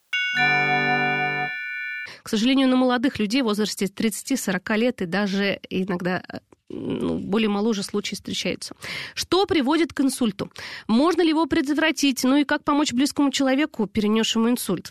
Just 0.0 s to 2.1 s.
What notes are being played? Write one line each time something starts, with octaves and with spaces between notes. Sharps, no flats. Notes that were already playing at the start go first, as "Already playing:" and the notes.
F#6 C#7 F7
D3 G3 B3 F#6 A6 D7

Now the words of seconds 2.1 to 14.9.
к сожалению, на молодых людей в возрасте 30-40 лет и даже иногда ну, более моложе случаи встречаются. Что приводит к инсульту? Можно ли его предотвратить? Ну и как помочь близкому человеку, перенесшему инсульт?